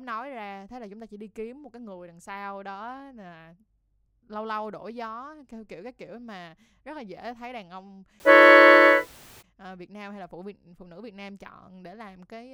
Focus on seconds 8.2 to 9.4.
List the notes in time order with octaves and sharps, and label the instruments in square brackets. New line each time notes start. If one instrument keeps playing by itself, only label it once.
[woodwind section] D#4 F4 A4 B4 C#5